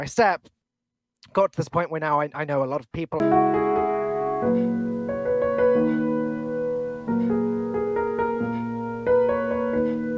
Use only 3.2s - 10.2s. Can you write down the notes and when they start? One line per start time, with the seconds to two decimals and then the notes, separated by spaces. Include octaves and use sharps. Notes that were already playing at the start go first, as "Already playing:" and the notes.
Already playing: C#3 G#3 E4
3.31 F#4
3.54 G#4
3.76 G#4
4.42 A#2 F#3 A#3 B4
5.09 C#5
5.25 B4
5.42 C#5
5.58 B4
5.75 D#3 A#3
7.07 A#2 F#3 A#3 A#4
7.30 G#4
7.74 G#4
7.96 A#4
8.19 A#4
8.40 A#2 A#3
9.07 B4
9.29 C#5
9.51 C#5
9.73 D#3 A#3 B4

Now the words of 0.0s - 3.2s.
step. Got to this point where now I, I know a lot of people.